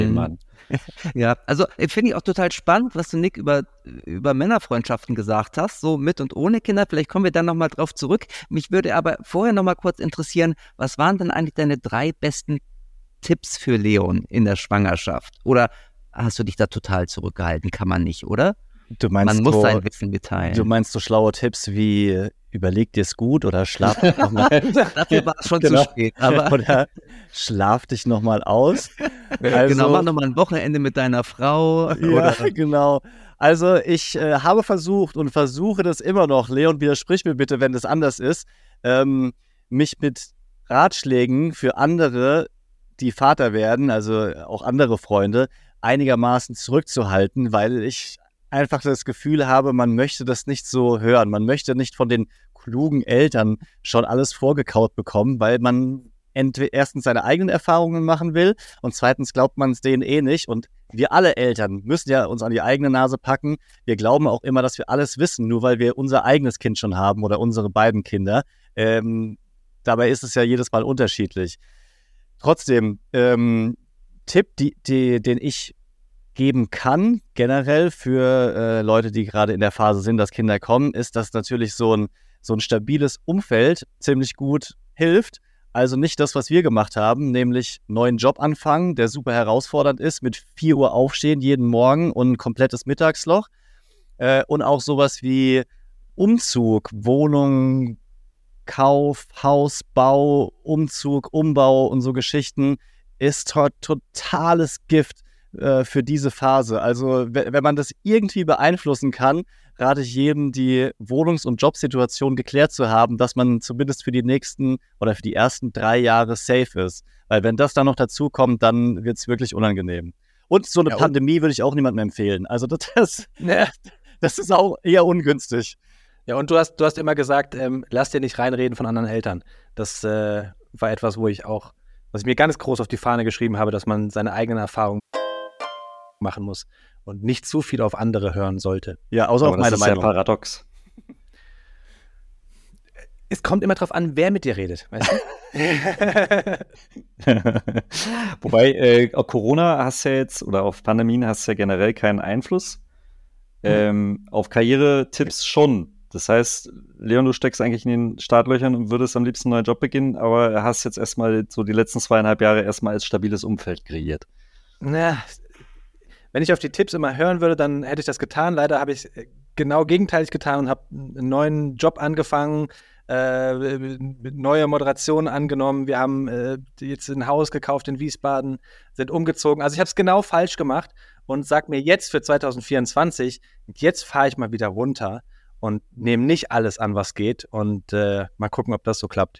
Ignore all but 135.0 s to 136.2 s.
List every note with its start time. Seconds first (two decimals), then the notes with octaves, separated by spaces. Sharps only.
135.14 G#3 E4 C5
135.60 D5 F5 C6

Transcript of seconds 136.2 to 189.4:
machen muss und nicht zu viel auf andere hören sollte. Ja, außer Aber auf das meine ist ja Meinung. paradox. Es kommt immer drauf an, wer mit dir redet. Weißt du? Wobei, äh, auf Corona hast du ja jetzt, oder auf Pandemien hast du ja generell keinen Einfluss. Ähm, auf Karrieretipps schon. Das heißt, Leon, du steckst eigentlich in den Startlöchern und würdest am liebsten einen neuen Job beginnen, aber hast jetzt erstmal so die letzten zweieinhalb Jahre erstmal als stabiles Umfeld kreiert. Na, wenn ich auf die Tipps immer hören würde, dann hätte ich das getan. Leider habe ich äh, genau gegenteilig getan und habe einen neuen Job angefangen, äh, neue Moderation angenommen. Wir haben äh, jetzt ein Haus gekauft in Wiesbaden, sind umgezogen. Also ich habe es genau falsch gemacht und sag mir jetzt für 2024, jetzt fahre ich mal wieder runter und nehme nicht alles an, was geht und äh, mal gucken, ob das so klappt,